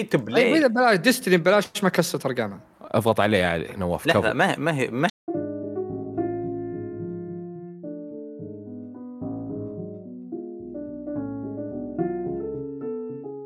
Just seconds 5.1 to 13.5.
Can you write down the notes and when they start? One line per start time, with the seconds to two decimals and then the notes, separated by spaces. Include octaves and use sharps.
5.28 F4
5.34 G#2 D4
5.62 G#3
5.75 F#4
5.89 A1
6.17 A1 F4
6.44 A1
6.72 G#2
6.99 F3
7.27 F3
7.55 F3
7.83 A3 D4
8.11 A3
8.39 G#2
8.66 B3
8.94 B3
9.21 A1
9.49 G#2
9.77 F#3
10.05 B3
10.32 G#3 F4
10.59 B1
10.74 D4
10.87 B1
11.07 D4
11.15 A2 C#4
11.43 G#3
11.57 D4
11.71 B1
11.98 F#3 F4
12.26 C#2
12.40 A4
12.54 C#3
12.81 B3 A4
13.09 C#3
13.24 G#4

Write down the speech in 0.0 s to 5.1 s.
to play إذا بلاش Destiny ببلاش ما كسرت ارقامها أضغط عليه يا نواف لا لا ما ما هي ما